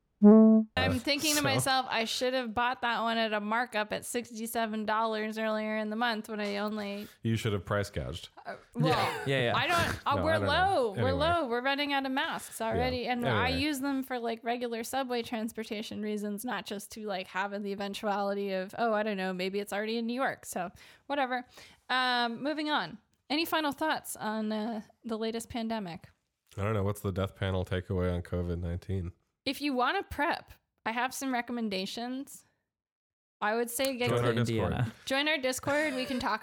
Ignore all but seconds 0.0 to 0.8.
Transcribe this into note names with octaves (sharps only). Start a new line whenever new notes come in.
G#3
A3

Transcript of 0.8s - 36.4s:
I'm thinking to so- myself, I should have bought that one at a markup at $67 earlier in the month when I only You should have price gouged. Well, Yeah, yeah. I don't. Uh, No, we're I don't know. low. We're low. We're running out of masks already, Yeah. and I use them for like regular subway transportation reasons, not just to like have the eventuality of oh, I don't know, maybe it's already in New York. So whatever. Um, moving on. Any final thoughts on uh, the latest pandemic? I don't know what's the death panel takeaway on COVID nineteen. If you want to prep, I have some recommendations. I would say get Join our To Discord. Join our Discord. We can talk